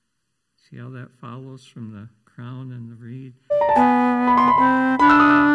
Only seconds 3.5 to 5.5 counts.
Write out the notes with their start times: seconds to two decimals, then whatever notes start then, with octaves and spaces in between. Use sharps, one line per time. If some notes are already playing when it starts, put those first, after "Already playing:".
Already playing: D5
3.61 A#5
3.69 A5
3.76 B3 G#5
4.27 B5
4.37 C6
4.48 B5
4.58 C4 B5
4.99 D4 B5
5.09 E6
5.20 D#6
5.30 E6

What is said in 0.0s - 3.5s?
See how that follows from the crown and the reed?